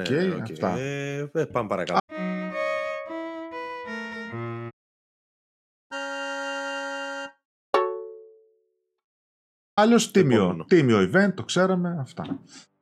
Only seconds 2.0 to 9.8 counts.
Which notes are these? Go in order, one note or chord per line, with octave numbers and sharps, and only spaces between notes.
F#3 D#4
C#5 D#5
E4
B4
A3 A#4
A#2
C#4 A#5 F6 G6
F#4 A4 C#5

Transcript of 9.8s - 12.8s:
Άλλος τίμιο, τίμιο event, το ξέραμε. Αυτά.